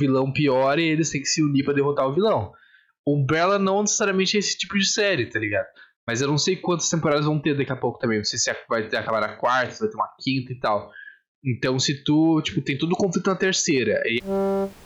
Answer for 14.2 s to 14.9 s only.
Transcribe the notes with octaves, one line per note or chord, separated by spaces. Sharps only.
G3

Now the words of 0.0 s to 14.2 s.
vilão pior e eles têm que se unir para derrotar o vilão. Umbrella não necessariamente é esse tipo de série, tá ligado? Mas eu não sei quantas temporadas vão ter daqui a pouco também. Não sei se vai acabar na quarta, se vai ter uma quinta e tal. Então, se tu, tipo, tem todo o conflito na terceira, e